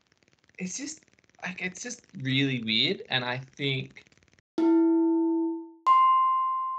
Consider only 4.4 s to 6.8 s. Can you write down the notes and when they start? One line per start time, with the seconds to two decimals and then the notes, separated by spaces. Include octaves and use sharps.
4.58 E4
5.87 C6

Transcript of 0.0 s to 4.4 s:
it's just like it's just really weird, and I think